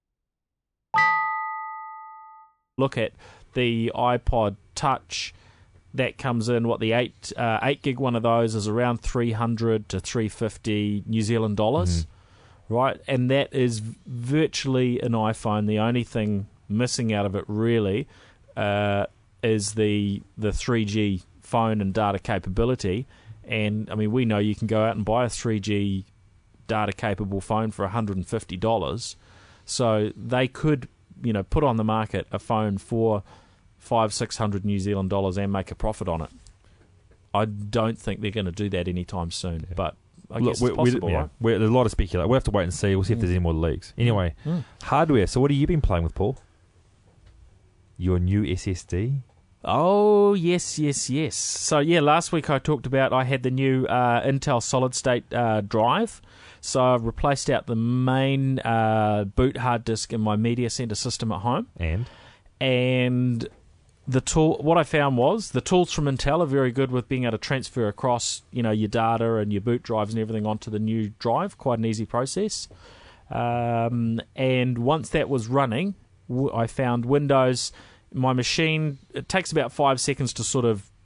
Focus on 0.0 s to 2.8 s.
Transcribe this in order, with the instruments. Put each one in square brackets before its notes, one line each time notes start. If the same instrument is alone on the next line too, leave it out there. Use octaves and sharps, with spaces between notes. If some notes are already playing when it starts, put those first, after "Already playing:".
[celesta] A5 D#6 B6